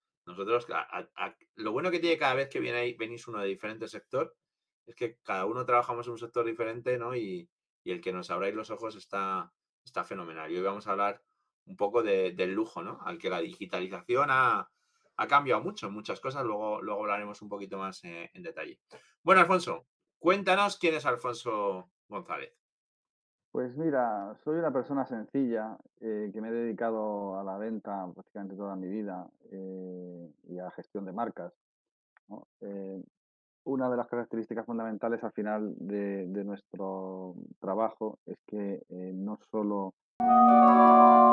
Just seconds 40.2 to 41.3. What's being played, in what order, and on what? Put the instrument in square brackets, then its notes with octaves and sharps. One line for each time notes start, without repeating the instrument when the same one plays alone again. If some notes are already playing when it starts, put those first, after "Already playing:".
Already playing: [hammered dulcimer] A#3 F#4
[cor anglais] D#5
[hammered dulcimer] F#4 [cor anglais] D5
[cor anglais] C#5
[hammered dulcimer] E4
[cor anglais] D5
[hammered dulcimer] F4
F4